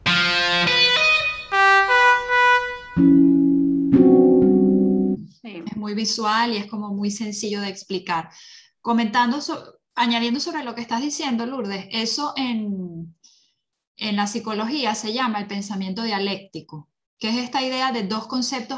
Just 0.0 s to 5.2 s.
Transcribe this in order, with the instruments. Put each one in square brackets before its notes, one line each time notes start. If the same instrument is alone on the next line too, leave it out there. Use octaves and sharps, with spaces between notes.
[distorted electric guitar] F3
B4
D#5
[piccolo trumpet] G4
B4
B4
[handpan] F3 C#4 E4
F#3 B3 C4 D4 F4 F#4
G3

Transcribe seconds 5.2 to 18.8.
Es muy visual y es como muy sencillo de explicar. Comentando, añadiendo sobre lo que estás diciendo, Lourdes, eso en, en la psicología se llama el pensamiento dialéctico, que es esta idea de dos conceptos